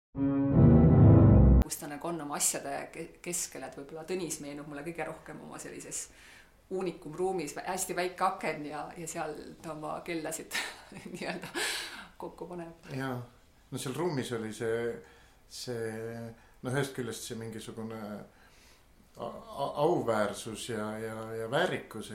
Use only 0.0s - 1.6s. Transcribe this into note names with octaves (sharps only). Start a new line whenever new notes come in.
C#3
G1 D#2 C3 E3
E2 G#2 C3 D#3 E3
B1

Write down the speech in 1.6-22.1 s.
kus ta nagu on oma asjade keskel, et võib-olla Tõnis meenub mulle kõige rohkem oma sellises uunikum ruumis, hästi väike aken ja, ja seal ta oma kellasid nii-öelda kokku paneb. ja, no seal ruumis oli see, see noh, ühest küljest see mingisugune auväärsus ja, ja, ja väärikus,